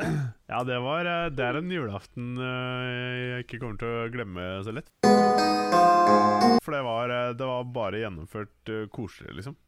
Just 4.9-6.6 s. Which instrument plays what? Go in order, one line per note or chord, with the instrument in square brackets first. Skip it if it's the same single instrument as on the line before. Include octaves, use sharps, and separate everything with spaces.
[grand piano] G#3 [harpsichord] B3
[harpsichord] D#4
F3
G#2
[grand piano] A#3 [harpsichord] F#4